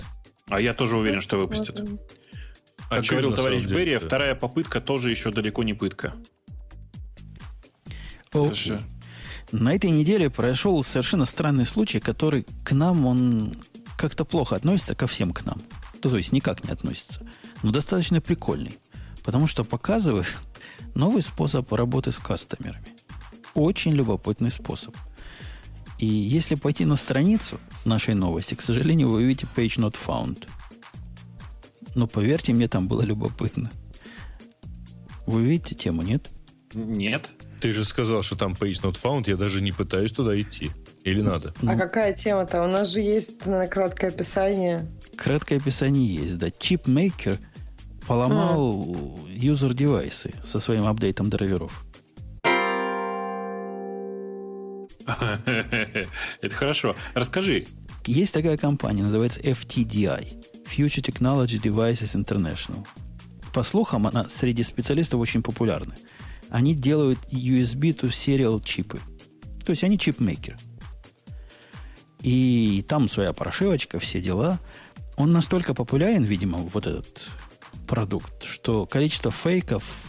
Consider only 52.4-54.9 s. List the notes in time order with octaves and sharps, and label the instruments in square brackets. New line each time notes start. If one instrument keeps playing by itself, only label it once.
[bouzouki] G3 C4 F4 A#4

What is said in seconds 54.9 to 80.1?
Это хорошо. Расскажи, есть такая компания, называется FTDI, Future Technology Devices International. По слухам, она среди специалистов очень популярна. Они делают USB to serial чипы. То есть они чипмейкер. И там своя прошивочка, все дела. Он настолько популярен, видимо, вот этот продукт, что количество фейков